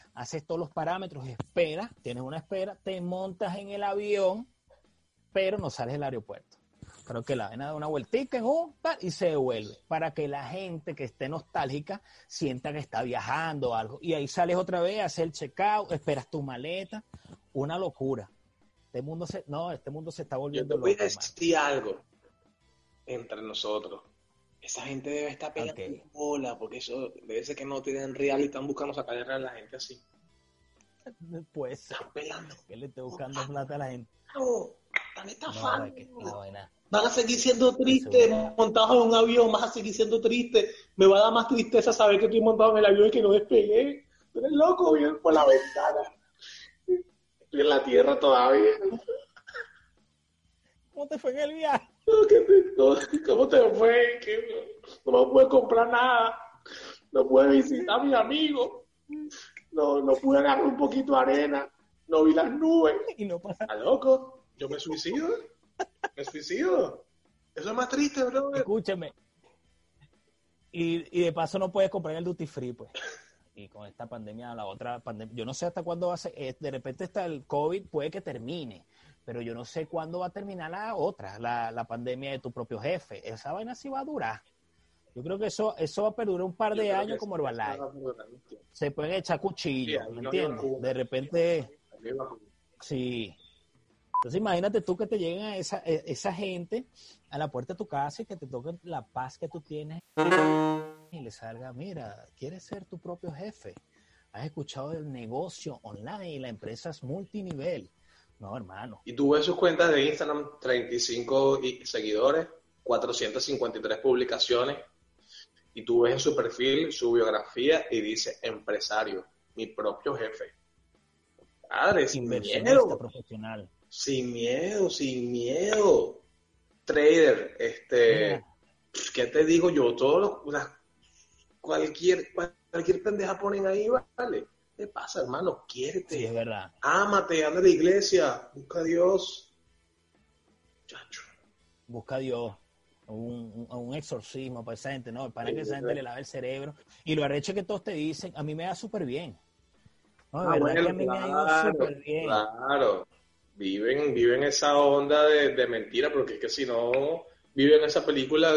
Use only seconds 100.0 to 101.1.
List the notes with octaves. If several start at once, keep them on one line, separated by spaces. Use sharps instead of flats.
D#3
F3
F#3
D#3